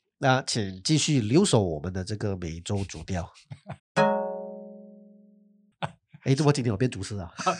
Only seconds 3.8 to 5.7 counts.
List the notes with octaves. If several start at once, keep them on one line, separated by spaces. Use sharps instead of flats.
F#3 G#3 G#5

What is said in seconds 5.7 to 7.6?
哎，怎么今天我变主持啊？